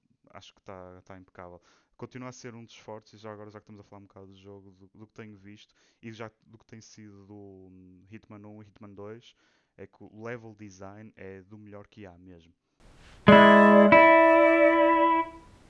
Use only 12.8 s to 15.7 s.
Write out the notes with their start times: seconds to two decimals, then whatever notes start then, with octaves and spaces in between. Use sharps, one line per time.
13.28 G#3 E4 D5
13.92 E4 D5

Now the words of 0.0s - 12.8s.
acho que está tá impecável. Continua a ser um dos fortes, e já agora já que estamos a falar um bocado do jogo, do, do, que tenho visto e já do que tem sido do hum, Hitman 1 e Hitman 2, é que o level design é do melhor que há mesmo.